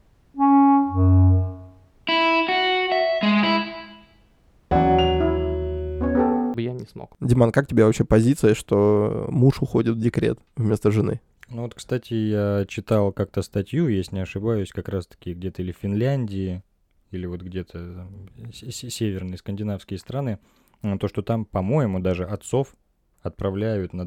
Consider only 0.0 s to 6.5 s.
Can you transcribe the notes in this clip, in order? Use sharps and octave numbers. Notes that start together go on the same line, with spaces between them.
C#4
F#2
E4
F#4
E5
G#3
E4
D#2 E3 F#3 C#4 D5 F#5
F7
E4
B3 C#4 C#5
B3 G4 A4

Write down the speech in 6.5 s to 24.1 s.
бы я не смог. Диман, как тебе вообще позиция, что муж уходит в декрет вместо жены? Ну вот, кстати, я читал как-то статью, если не ошибаюсь, как раз-таки где-то или в Финляндии, или вот где-то северные скандинавские страны, то, что там, по-моему, даже отцов отправляют на